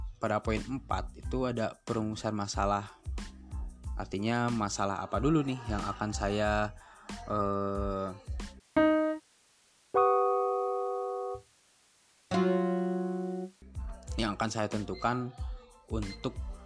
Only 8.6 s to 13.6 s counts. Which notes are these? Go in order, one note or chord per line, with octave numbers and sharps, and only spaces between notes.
D#4
G4 B4 F#5 C#6 D#6
F#3 F4